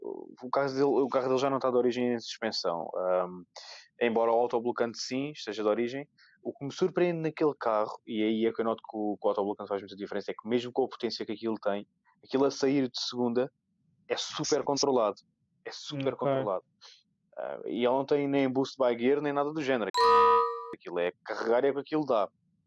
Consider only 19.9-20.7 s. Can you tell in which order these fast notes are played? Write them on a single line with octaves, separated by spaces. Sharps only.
B5 A#4 D6 D#6